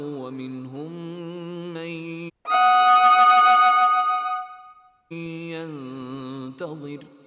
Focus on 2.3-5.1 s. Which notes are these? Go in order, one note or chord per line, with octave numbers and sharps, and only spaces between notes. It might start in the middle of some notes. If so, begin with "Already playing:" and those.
F#5 D#6